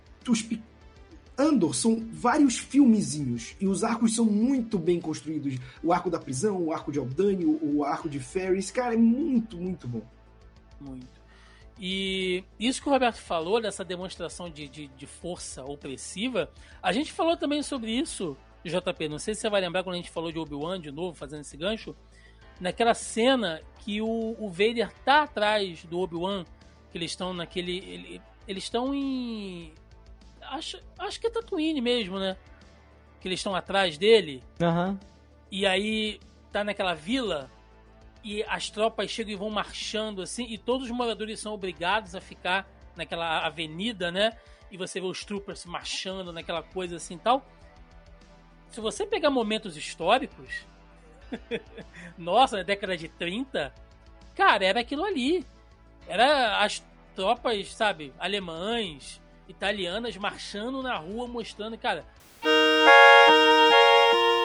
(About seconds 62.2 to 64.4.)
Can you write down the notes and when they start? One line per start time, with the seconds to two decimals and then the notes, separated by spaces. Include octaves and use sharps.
62.44 D#4 A#4
62.86 C#5 F5 G#5
63.27 D#4
63.70 C#5 F5 G#5
64.12 F4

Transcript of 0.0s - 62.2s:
os Andor são vários filmezinhos e os arcos são muito bem construídos. O arco da prisão, o arco de Aldani, o arco de Ferris, cara, é muito, muito bom. Muito. E isso que o Roberto falou, dessa demonstração de, de, de força opressiva, a gente falou também sobre isso, JP. Não sei se você vai lembrar quando a gente falou de Obi-Wan de novo, fazendo esse gancho. Naquela cena que o, o Vader tá atrás do Obi-Wan, que eles estão naquele. Ele, eles estão em acho, acho que é Tatooine mesmo, né? Que eles estão atrás dele. Uhum. E aí tá naquela vila e as tropas chegam e vão marchando assim, e todos os moradores são obrigados a ficar naquela avenida, né? E você vê os troopers marchando naquela coisa assim e tal. Se você pegar momentos históricos, nossa, na década de 30, cara, era aquilo ali. Era as tropas, sabe, alemães, italianas marchando na rua, mostrando, cara,